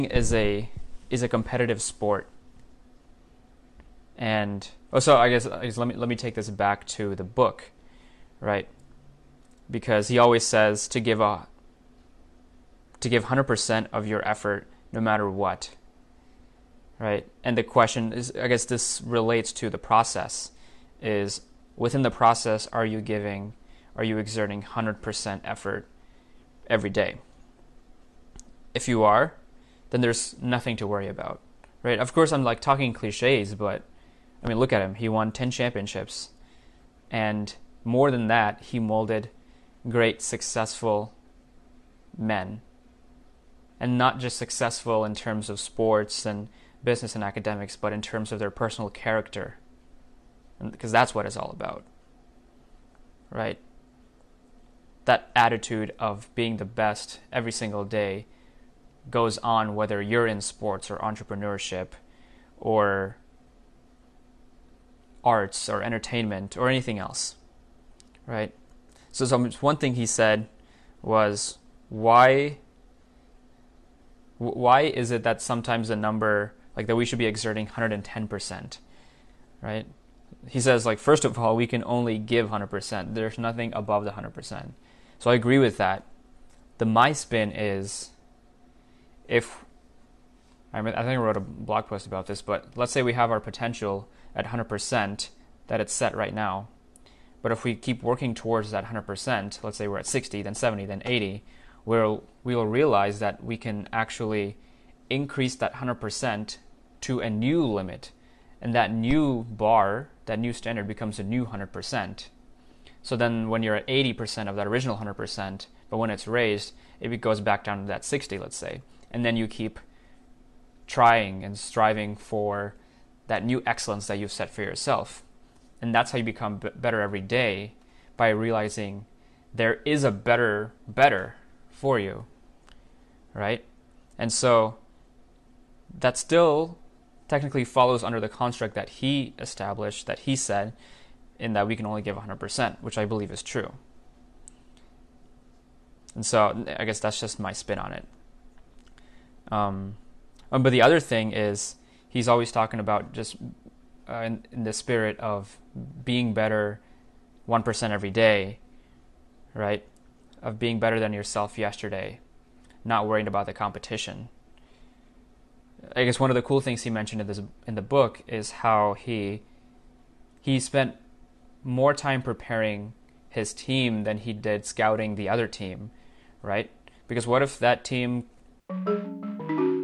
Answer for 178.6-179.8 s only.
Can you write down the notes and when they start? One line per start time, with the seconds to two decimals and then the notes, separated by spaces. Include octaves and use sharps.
178.70 F#3
178.86 G#3 G#4
179.04 C#4
179.23 G#3
179.40 D#3
179.49 D#4
179.57 C#4 F#4